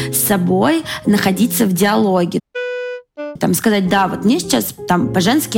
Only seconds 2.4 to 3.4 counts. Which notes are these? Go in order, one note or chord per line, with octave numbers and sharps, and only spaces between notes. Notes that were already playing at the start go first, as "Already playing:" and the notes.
B4
D4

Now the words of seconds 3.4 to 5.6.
там, сказать, да, вот мне сейчас там по-женски